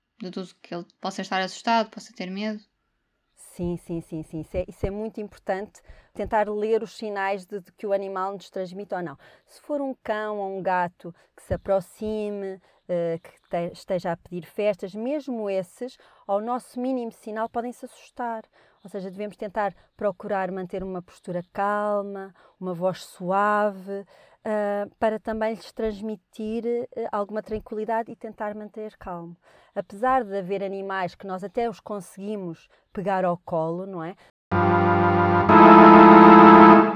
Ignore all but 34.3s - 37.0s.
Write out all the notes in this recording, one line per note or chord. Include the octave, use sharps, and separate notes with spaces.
G2 F3
F3 G#3 A3 D#4 E4